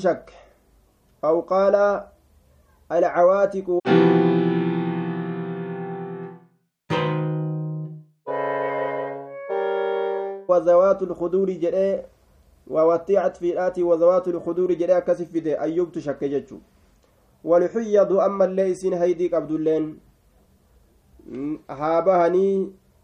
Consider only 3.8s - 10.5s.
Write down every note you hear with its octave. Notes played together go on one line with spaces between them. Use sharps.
C3 E3 F3 B3 F#4 G4
D#3 F#4 B4 C5
C#3 A4 B4 C5 D#5
C#5
G3 A#4